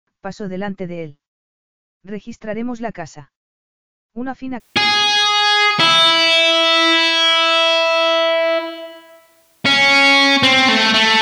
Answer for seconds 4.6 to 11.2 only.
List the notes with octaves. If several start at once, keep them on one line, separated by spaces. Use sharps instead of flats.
G#4
E4
C#4
C4
A3
A3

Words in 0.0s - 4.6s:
pasó delante de él. Registraremos la casa. Una fina